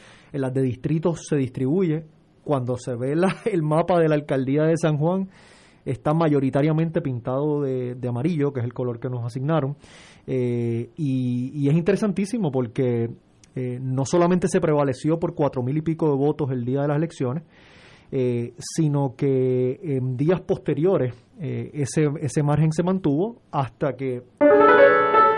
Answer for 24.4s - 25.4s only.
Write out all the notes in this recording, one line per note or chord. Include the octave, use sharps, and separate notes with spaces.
D4
G#4
A4
B4
C#5
A4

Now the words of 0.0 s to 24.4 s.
En las de distritos se distribuye. Cuando se ve el mapa de la alcaldía de San Juan, está mayoritariamente pintado de, de amarillo, que es el color que nos asignaron. Eh, y, y es interesantísimo porque eh, no solamente se prevaleció por cuatro mil y pico de votos el día de las elecciones, eh, sino que en días posteriores eh, ese, ese margen se mantuvo hasta que